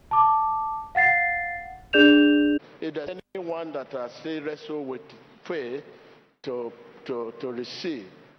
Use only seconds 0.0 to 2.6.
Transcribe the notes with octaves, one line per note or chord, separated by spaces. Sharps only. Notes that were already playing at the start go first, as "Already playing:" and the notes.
A5 D6
F5 F#5 A6 C7
D4 G#4 D5 G6 E7 F7